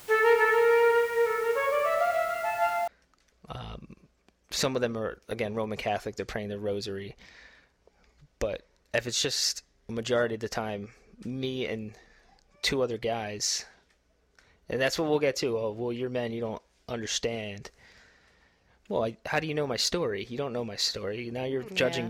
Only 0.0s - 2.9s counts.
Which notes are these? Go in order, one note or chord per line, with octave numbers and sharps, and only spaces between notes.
A4
A#4
A4
A#4
A#4
A4
A#4
C#5
D5
E5
F5
E5
F5
A5
F5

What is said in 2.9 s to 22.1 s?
Um, some of them are again Roman Catholic. They're praying the Rosary, but if it's just a majority of the time me and two other guys, and that's what we'll get to. Oh, well, you're men, you don't understand. Well, I, how do you know my story? You don't know my story. Now you're judging Yeah.